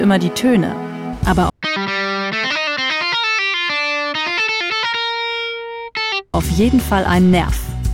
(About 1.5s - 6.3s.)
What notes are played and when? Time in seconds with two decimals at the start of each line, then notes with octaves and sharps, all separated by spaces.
1.64 D#4
1.76 G3
1.88 G3
2.33 A3
2.44 C4
2.50 D4
2.55 D#4
2.67 D4
2.78 C4
2.90 D#4
3.01 F4
3.12 A#4
3.24 A4
3.39 G4
3.54 F4
3.70 D4
4.15 D#4
4.26 F4
4.37 A4
4.49 A4
4.60 F4
4.71 A4
4.83 A#4
4.94 A#4
5.97 A4
6.12 G4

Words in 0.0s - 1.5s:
immer die Töne, aber